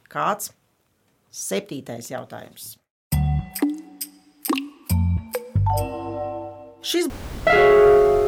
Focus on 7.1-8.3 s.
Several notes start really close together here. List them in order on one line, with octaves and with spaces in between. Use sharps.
E5 F5 G#4 F#4 C#5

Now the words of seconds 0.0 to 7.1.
Kāds? Septītais jautājums. Šis